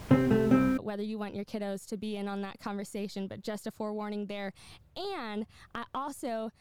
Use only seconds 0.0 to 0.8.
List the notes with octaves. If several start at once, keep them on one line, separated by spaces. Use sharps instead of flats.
C3 C4
C3 A3
C2 C4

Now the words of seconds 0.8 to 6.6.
whether you want your kiddos to be in on that conversation, but just a forewarning there. And I also